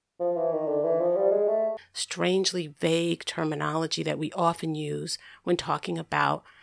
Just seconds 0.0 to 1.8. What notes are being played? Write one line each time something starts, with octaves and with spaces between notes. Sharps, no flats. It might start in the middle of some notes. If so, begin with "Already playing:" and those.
F3
E3
D#3
D3
E3
F3
G3
G#3
A3